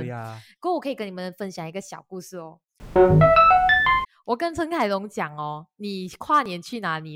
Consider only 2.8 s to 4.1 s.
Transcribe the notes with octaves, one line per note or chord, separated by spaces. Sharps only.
F#3
G#1
E5
E6
F#5
A6
C6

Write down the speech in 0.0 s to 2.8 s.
对呀，过后我可以跟你们分享一个小故事哦。